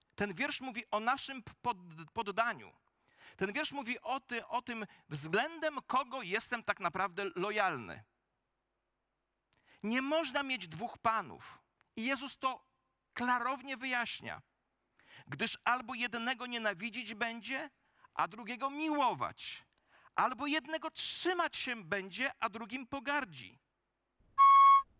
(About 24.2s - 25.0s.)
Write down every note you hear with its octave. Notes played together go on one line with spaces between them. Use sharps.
C#6